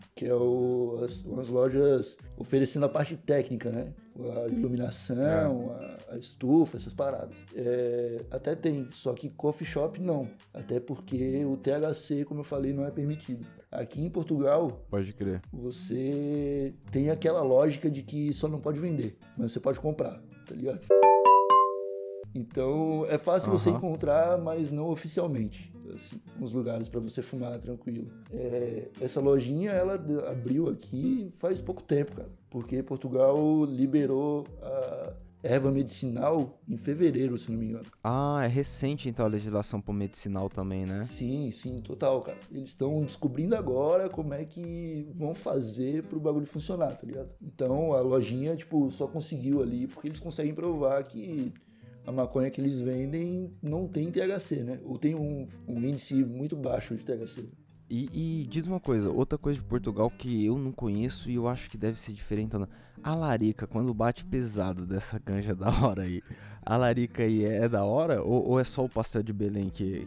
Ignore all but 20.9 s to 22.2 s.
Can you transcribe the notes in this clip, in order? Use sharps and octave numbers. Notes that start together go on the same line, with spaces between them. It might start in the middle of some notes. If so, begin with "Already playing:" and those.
Already playing: G4 B4 D5
A5
B5
C6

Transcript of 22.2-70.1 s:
Então é fácil você Aham. encontrar, mas não oficialmente. Assim, uns lugares pra você fumar tranquilo. É, essa lojinha ela abriu aqui faz pouco tempo, cara, porque Portugal liberou a erva medicinal em fevereiro, se não me engano. Ah, é recente então a legislação pro medicinal também, né? Sim, sim, total, cara. Eles estão descobrindo agora como é que vão fazer pro bagulho funcionar, tá ligado? Então a lojinha, tipo, só conseguiu ali porque eles conseguem provar que a maconha que eles vendem não tem THC, né? Ou tem um, um índice muito baixo de THC. E, e diz uma coisa, outra coisa de Portugal que eu não conheço e eu acho que deve ser diferente. Não. A larica, quando bate pesado dessa canja da hora aí, a larica aí é da hora ou, ou é só o pastel de Belém que,